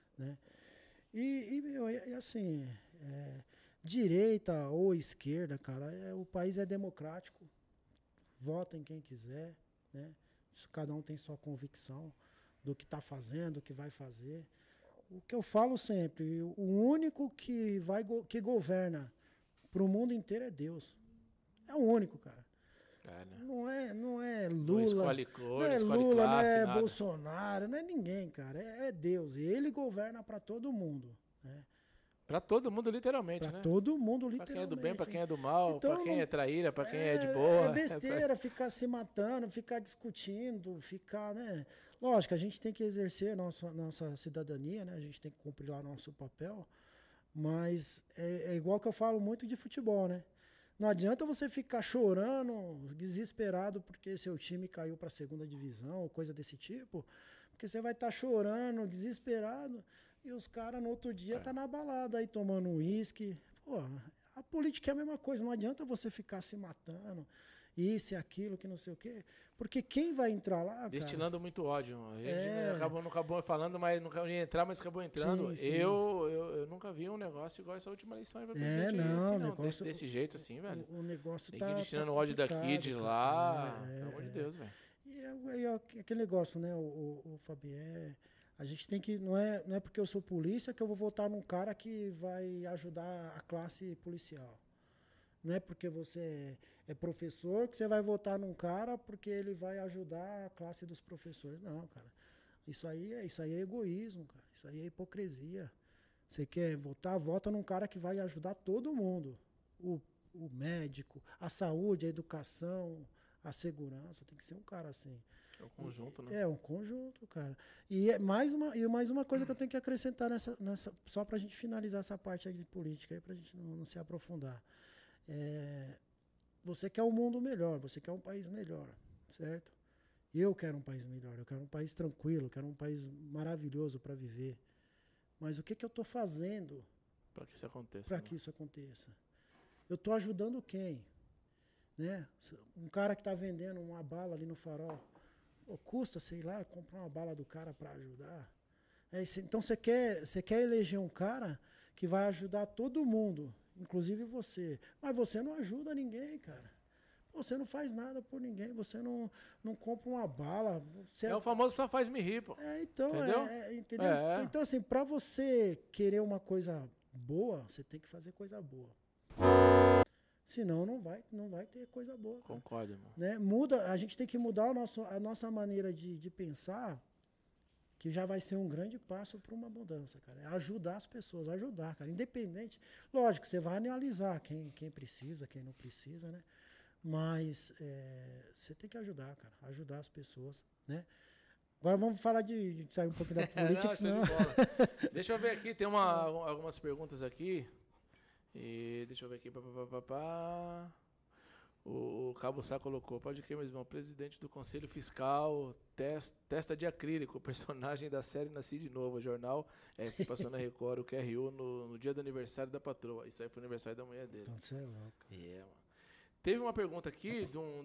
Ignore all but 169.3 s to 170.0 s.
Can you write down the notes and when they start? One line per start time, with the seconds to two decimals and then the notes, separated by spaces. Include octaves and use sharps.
169.39 F#2 F#3 B3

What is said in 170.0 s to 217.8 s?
Senão não vai, não vai ter coisa boa. Cara. Concordo, irmão. Né? Muda, a gente tem que mudar o nosso, a nossa maneira de, de pensar, que já vai ser um grande passo para uma mudança, cara. É ajudar as pessoas, ajudar, cara. Independente. Lógico, você vai analisar quem, quem precisa, quem não precisa, né? Mas é, você tem que ajudar, cara. Ajudar as pessoas, né? Agora vamos falar de, de sair um pouco da política, não, senão... Deixa eu ver aqui, tem uma, algumas perguntas aqui. E deixa eu ver aqui. Pá, pá, pá, pá. O, o Cabo Sá colocou, pode que, meu irmão, presidente do Conselho Fiscal, test, testa de acrílico, personagem da série Nasci de Novo, jornal é, que passou na Record, o QRU, no, no dia do aniversário da patroa. Isso aí foi o aniversário da mulher dele. Você é louco. É, yeah, mano. Teve uma pergunta aqui de um.